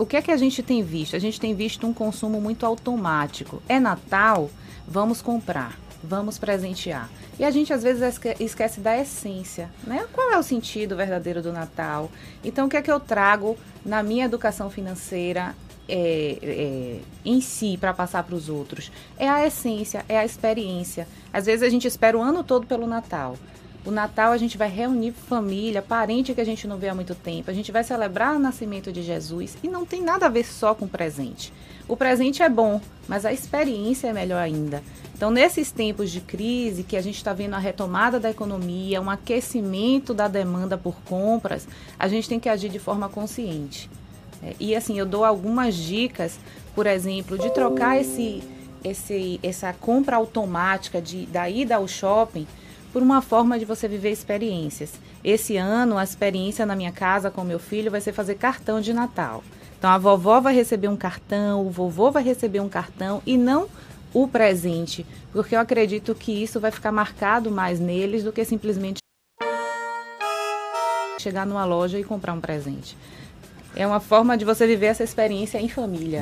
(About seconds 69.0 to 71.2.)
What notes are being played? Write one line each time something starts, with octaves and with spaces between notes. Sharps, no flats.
A#3 A#4 D5
G#4 E5 G#5
G4 A#4 E5